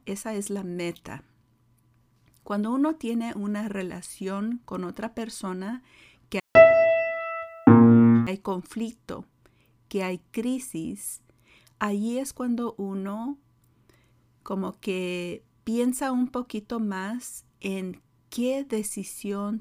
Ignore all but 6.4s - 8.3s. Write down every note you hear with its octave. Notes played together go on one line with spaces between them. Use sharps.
E5
A#2